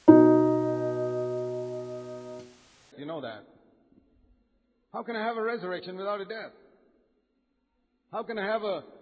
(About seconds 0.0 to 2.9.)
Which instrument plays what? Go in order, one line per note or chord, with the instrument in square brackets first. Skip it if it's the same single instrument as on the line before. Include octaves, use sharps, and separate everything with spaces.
[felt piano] B2 D#4